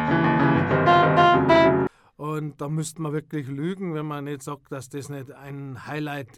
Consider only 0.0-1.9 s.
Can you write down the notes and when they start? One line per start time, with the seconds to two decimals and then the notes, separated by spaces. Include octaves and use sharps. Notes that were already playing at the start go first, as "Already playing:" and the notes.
Already playing: D#2
0.08 C#3 E3
0.24 D#2
0.40 C#3 E3
0.55 G1
0.71 F#2 D#3 G3 C4
0.86 G1 F4
1.02 F#2 D#3 G3 C4
1.17 F1 F4
1.33 F2 C#3 F#3
1.49 F1 E4
1.64 C#3 F#3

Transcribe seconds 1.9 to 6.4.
Und da müsste man wirklich lügen, wenn man nicht sagt, dass das nicht ein Highlight